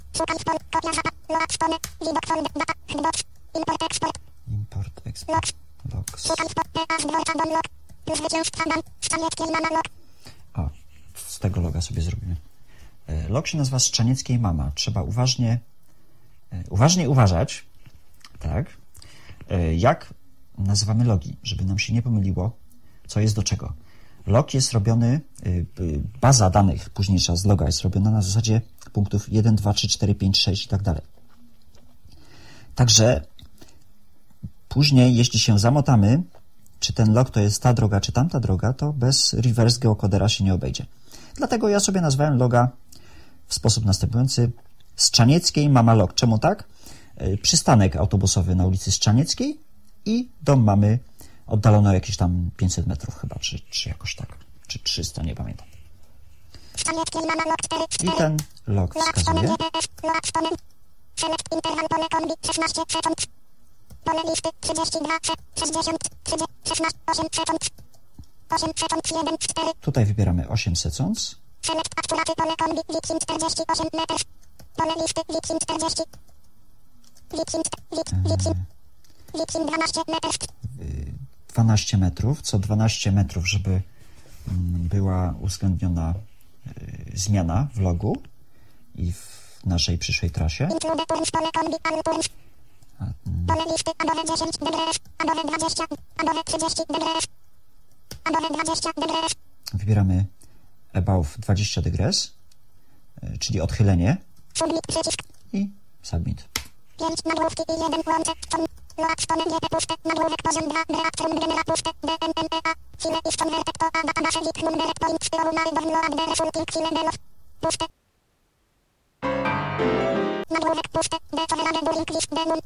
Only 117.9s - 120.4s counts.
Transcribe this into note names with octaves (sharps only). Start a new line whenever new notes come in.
C2 C#4 C5 B5 C#6
G1 G#2 A5 D#6 G6 D7
C2 B3 C4 D#4 F4 A4
G4 C#5 E5
F3 G#3 D#4 G4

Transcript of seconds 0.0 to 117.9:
Szukaj spod. Kopia zapa. Load spony. Widok folder. Data. Hitbox. Import export. Import export. Logs. Logs. Szukaj spod. EA z dworca don log. Plus zwycięstwa dan. Szczanieckiej mama log. O, z tego loga sobie zrobimy. E, log się nazywa Szczanieckiej mama. Trzeba uważnie, e, uważnie uważać, tak, e, jak nazywamy logi, żeby nam się nie pomyliło, co jest do czego. Log jest robiony, baza danych późniejsza z loga jest robiona na zasadzie punktów 1, 2, 3, 4, 5, 6 i tak dalej. Także później, jeśli się zamotamy, czy ten log to jest ta droga, czy tamta droga, to bez reverse geocodera się nie obejdzie. Dlatego ja sobie nazwałem loga w sposób następujący. Strzanieckiej mama log. Czemu tak? Y, przystanek autobusowy na ulicy Strzanieckiej i dom mamy oddalono jakieś tam 500 metrów chyba, czy, czy jakoś tak, czy 300, nie pamiętam. Strzanieckiej mama log 4, I ten log wskazuje. Select interval pole kombi 16 sekund. Pole listy 32, 60, 30, 16, 8 sekund. 8 sekund 1, 4. Tutaj wybieramy 8 seconds. Select pole kombi Wixin 48 metrów. Pole listy Wixin 40. Wixin, Wixin, Wixin 12 metrów. 12 metrów, co 12 metrów, żeby mm, była uwzględniona zmiana w logu i w naszej przyszłej trasie. Include turns pole kombi all turns. Pole listy adowe 10 degrees, adowe 20, adowe 30 degrees, adowe 20 degrees. Wybieramy above 20 degrees, y, czyli odchylenie i submit. 5 nagłówki i 1 łącze. Stone GT puste. Nagłówek poziom 2. React from genera puste. DNNEA. File is converted to ADA ADA select number point stylu my download the resulting file delof. Puste.